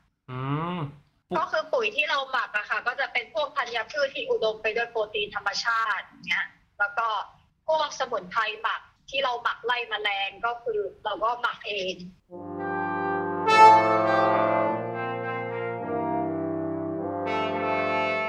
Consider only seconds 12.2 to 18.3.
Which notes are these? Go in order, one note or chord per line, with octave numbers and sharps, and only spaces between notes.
G2 F3
G4
A2 F3 A4
A4
G4
D4
A#2 F3
C4
C4
A#3
G2 E3 A#3
G2 F3
A3
A3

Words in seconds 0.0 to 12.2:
อืมปลูกก็คือปุ๋ยที่เราหมักอะค่ะ ก็จะเป็นพวกธัญพืชที่อุดมไปด้วยโปรตีนธรรมชาติอย่างเงี้ยแล้วก็พวกสมุนไพรหมักที่เราหมักไล่แมลงก็คือเราก็หมักเอง